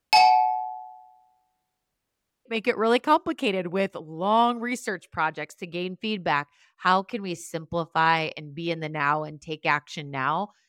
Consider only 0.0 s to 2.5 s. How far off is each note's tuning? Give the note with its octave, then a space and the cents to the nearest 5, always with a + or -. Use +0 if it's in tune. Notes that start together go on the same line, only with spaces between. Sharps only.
F#5 +0 A5 -35